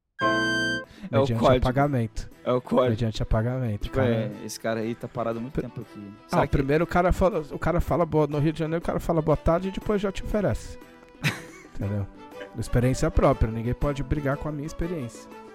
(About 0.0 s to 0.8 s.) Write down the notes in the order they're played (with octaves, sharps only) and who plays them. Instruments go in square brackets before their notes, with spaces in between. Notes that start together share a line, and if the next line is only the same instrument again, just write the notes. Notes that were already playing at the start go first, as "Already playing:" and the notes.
[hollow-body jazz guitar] B1 A3 E4 [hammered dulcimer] C5 [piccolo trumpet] G6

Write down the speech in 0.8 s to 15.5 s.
É o Mediante código. apagamento. É o código. Mediante apagamento. Tipo, cara. é, esse cara aí tá parado muito Pr- tempo aqui. Ah, Será que- primeiro o cara fala, o cara fala boa, no Rio de Janeiro o cara fala boa tarde e depois já te oferece. Entendeu? Experiência própria, ninguém pode brigar com a minha experiência.